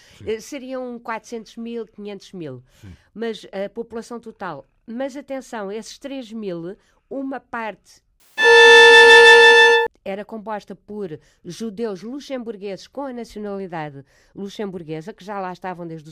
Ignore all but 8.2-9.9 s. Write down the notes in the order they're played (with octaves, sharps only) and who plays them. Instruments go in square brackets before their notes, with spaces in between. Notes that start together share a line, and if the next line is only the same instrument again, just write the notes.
[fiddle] A#4 A5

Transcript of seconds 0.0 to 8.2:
sim. Uh, seriam 400 mil, 500 mil. Sim. Mas a população total. Mas atenção, esses 3 mil, uma parte